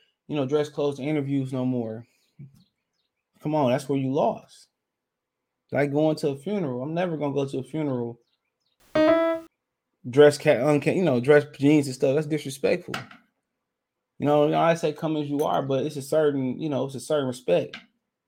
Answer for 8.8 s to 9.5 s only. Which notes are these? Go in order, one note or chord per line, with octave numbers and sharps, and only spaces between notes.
D#4
E4